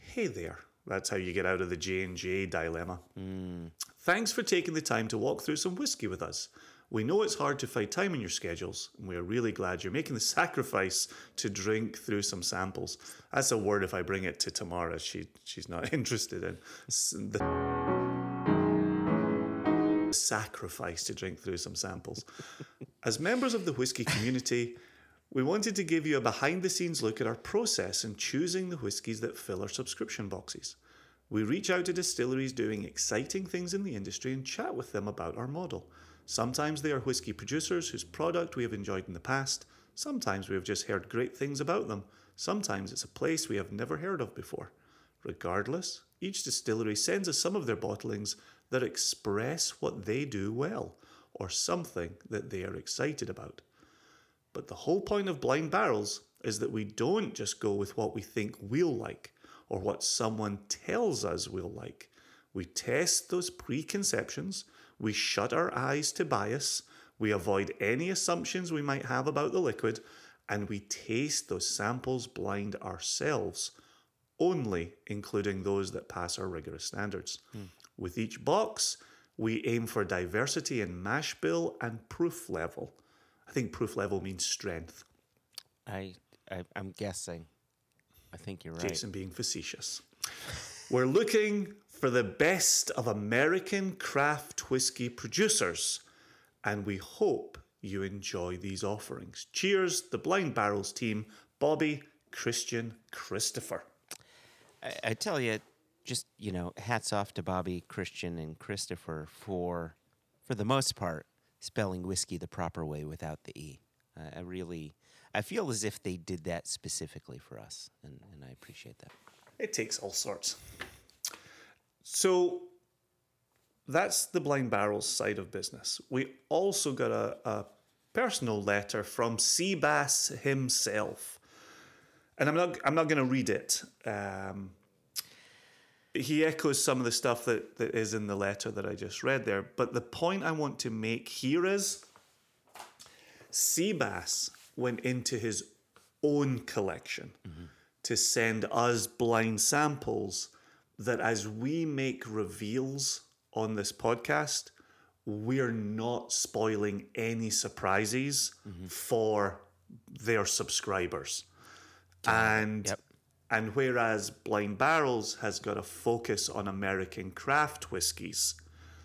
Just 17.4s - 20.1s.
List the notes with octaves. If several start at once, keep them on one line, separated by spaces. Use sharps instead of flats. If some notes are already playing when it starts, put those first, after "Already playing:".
Already playing: E2 B2 G#3 C#4
B2 F#3 C#4
F#2 D#3 G#3
A2 E3 G#3 C#4
E3 G#3 D#4 F#4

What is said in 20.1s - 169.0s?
sacrifice to drink through some samples. As members of the whiskey community, we wanted to give you a behind the scenes look at our process in choosing the whiskies that fill our subscription boxes. We reach out to distilleries doing exciting things in the industry and chat with them about our model. Sometimes they are whiskey producers whose product we have enjoyed in the past. Sometimes we have just heard great things about them. Sometimes it's a place we have never heard of before. Regardless, each distillery sends us some of their bottlings that express what they do well or something that they are excited about. But the whole point of blind barrels is that we don't just go with what we think we'll like or what someone tells us we'll like. We test those preconceptions, we shut our eyes to bias, we avoid any assumptions we might have about the liquid, and we taste those samples blind ourselves, only including those that pass our rigorous standards. Hmm. With each box, we aim for diversity in mash bill and proof level. I think proof level means strength. I, I I'm guessing. I think you're right. Jason being facetious. We're looking for the best of American craft whiskey producers, and we hope you enjoy these offerings. Cheers, the Blind Barrels team, Bobby, Christian, Christopher. I, I tell you, just you know, hats off to Bobby, Christian, and Christopher for, for the most part, spelling whiskey the proper way without the e. I, I really, I feel as if they did that specifically for us, and, and I appreciate that. It takes all sorts. So that's the Blind Barrels side of business. We also got a, a personal letter from Seabass himself. And I'm not I'm not going to read it. Um, he echoes some of the stuff that, that is in the letter that I just read there. But the point I want to make here is Seabass went into his own collection to send us blind samples that as we make reveals on this podcast, we're not spoiling any surprises for their subscribers. And Yep. and whereas Blind Barrels has got a focus on American craft whiskies,